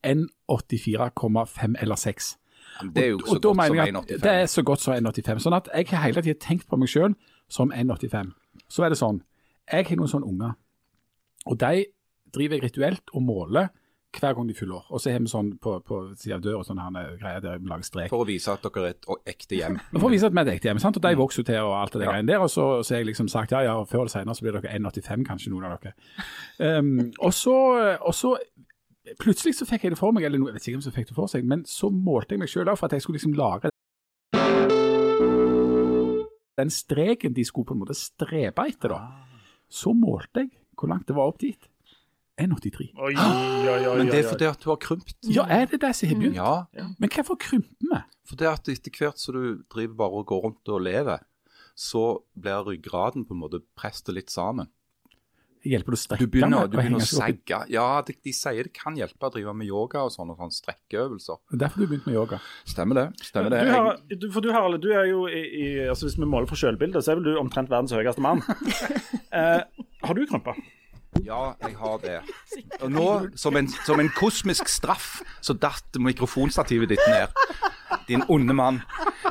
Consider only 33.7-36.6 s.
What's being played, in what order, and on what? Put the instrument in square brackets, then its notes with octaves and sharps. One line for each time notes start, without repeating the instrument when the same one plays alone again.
[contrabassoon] C3 [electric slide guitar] A3 G4 C#5
[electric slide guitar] A4
[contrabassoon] B1